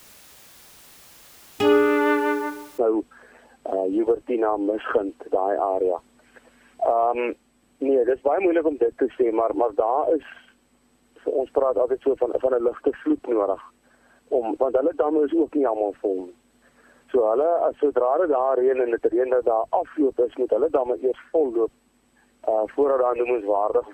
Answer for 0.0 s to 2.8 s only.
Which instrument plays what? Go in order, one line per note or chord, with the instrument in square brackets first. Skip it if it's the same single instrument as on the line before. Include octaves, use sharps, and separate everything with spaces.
[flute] D4 [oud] G#4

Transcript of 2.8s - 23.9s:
nou uh Hubertina Misgind daai area. Ehm um, nee, dit is baie moeilik om dit te sê, maar maar daar is ons praat altyd so van van 'n ligte vloed nodig om want hulle damme is ook nie almal vol nie. So hulle as sodra dit daar reën en dit reën dat daar afloop is, moet hulle damme eers vol loop uh voordat daar noemenswaardig